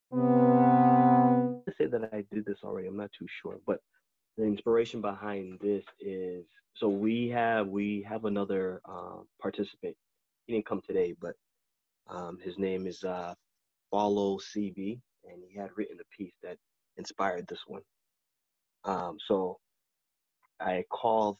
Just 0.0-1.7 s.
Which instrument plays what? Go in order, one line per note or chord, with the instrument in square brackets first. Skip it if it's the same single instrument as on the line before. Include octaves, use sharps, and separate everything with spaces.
[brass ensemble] C3 B3